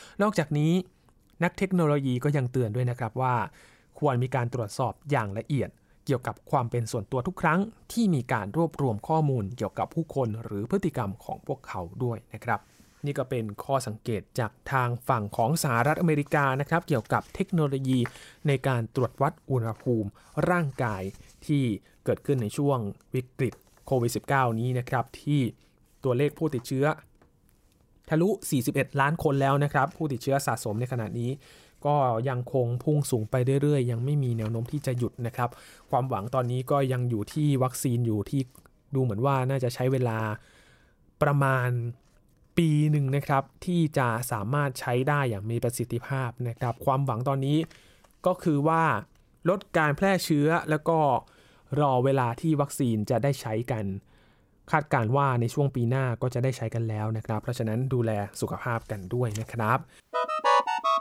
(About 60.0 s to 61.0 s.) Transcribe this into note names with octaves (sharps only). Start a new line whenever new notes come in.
B4 D#5 E5
D#5 E6
B4 C#5 D5 G#5 A#5 B5
F#5 A5 A#5
E5 C#6 D#6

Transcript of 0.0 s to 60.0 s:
นอกจากนี้นักเทคโนโลยีก็ยังเตือนด้วยนะครับว่าควรมีการตรวจสอบอย่างละเอียดเกี่ยวกับความเป็นส่วนตัวทุกครั้งที่มีการรวบรวมข้อมูลเกี่ยวกับผู้คนหรือพฤติกรรมของพวกเขาด้วยนะครับนี่ก็เป็นข้อสังเกตจากทางฝั่งของสหรัฐอเมริกานะครับ เกี่ยวกับเทคโนโลยีในการตรวจวัดอุณหภูมิร่างกายที่เกิดขึ้นในช่วงวิกฤต โควิด -19 นี้นะครับ ที่ ตัวเลขผู้ติดเชื้อทะลุ 41 ล้านคนแล้วนะครับ ผู้ติดเชื้อสะสมในขณะนี้ ก็ยังคงพุ่งสูงไปเรื่อยๆ ยังไม่มีแนวโน้มที่จะหยุดนะครับความหวังตอนนี้ก็ยังอยู่ที่วัคซีนอยู่ที่ดูเหมือนว่าน่าจะใช้เวลาประมาณปีหนึ่งนะครับที่จะสามารถใช้ได้อย่างมีประสิทธิภาพนะครับ ความหวังตอนนี้ก็คือว่าลดการแพร่เชื้อแล้วก็รอเวลาที่วัคซีนจะได้ใช้กันคาดการว่าในช่วงปีหน้าก็จะได้ใช้กันแล้วนะครับ เพราะฉะนั้นดูแลสุขภาพกันด้วยนะครับ